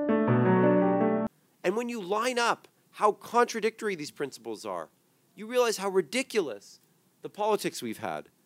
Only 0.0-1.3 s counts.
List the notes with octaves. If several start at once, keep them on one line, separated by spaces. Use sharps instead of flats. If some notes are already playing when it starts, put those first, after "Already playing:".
Already playing: D4
A3
B2
F#3
D4
G4
A3